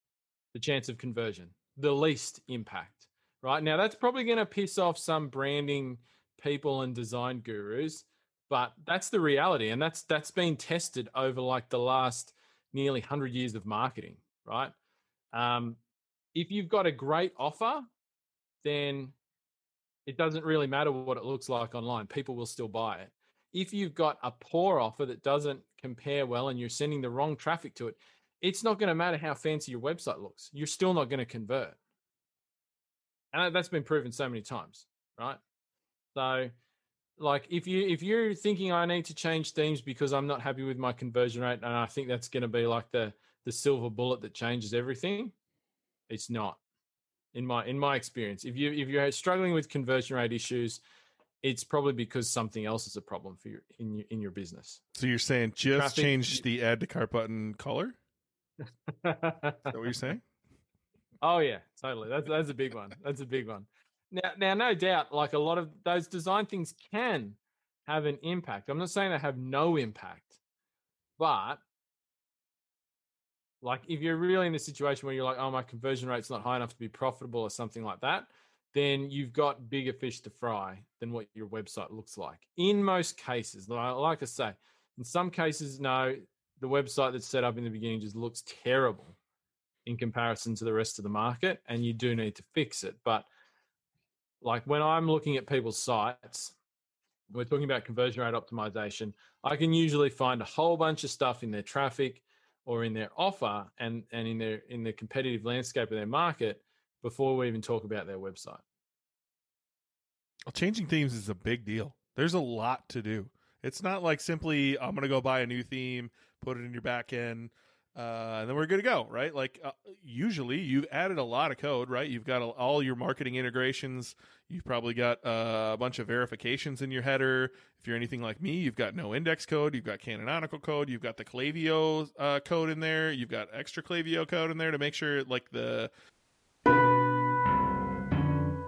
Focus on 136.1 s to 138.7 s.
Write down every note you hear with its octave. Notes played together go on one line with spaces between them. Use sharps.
B2 D4 B4
F#1 C2
F2 D3 C#4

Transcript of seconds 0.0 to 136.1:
the chance of conversion the least impact right? Now, that's probably going to piss off some branding people and design gurus, but that's the reality. And that's that's been tested over like the last nearly 100 years of marketing, right? Um, if you've got a great offer, then it doesn't really matter what it looks like online. People will still buy it. If you've got a poor offer that doesn't compare well and you're sending the wrong traffic to it, it's not going to matter how fancy your website looks. You're still not going to convert. And that's been proven so many times, right? So like if you if you're thinking I need to change themes because I'm not happy with my conversion rate and I think that's going to be like the the silver bullet that changes everything, it's not. In my in my experience, if you if you're struggling with conversion rate issues, it's probably because something else is a problem for you in your in your business. So you're saying just Traffic, change the add to cart button color? is that what you're saying? Oh yeah, totally. That's that's a big one. That's a big one. Now, now, no doubt, like a lot of those design things can have an impact. I'm not saying they have no impact, but like if you're really in a situation where you're like, oh, my conversion rate's not high enough to be profitable or something like that, then you've got bigger fish to fry than what your website looks like. In most cases, like I say, in some cases, no, the website that's set up in the beginning just looks terrible in comparison to the rest of the market, and you do need to fix it. But like when I'm looking at people's sites, we're talking about conversion rate optimization. I can usually find a whole bunch of stuff in their traffic or in their offer and and in their in the competitive landscape of their market before we even talk about their website. Well, changing themes is a big deal. There's a lot to do. It's not like simply I'm going to go buy a new theme, put it in your back end, uh, and then we're good to go, right? Like uh, usually you've added a lot of code, right? You've got a, all your marketing integrations. You've probably got uh, a bunch of verifications in your header. If you're anything like me, you've got no index code. You've got canonical code. You've got the Klaviyo uh, code in there. You've got extra Klaviyo code in there to make sure like the